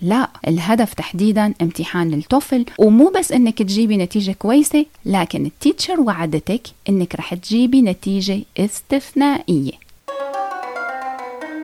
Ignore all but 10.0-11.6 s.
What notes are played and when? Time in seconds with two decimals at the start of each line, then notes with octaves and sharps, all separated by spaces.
10.08 C#5
10.20 C#4
10.34 G4
10.51 F#4
10.63 B3
10.76 F5
10.89 C4
11.02 C4
11.19 B3
11.41 D#4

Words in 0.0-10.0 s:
لا الهدف تحديدا امتحان ال TOEFL ومو بس إنك تجيبي نتيجة كويسة لكن ال teacher وعدتك إنك رح تجيبي نتيجة استثنائية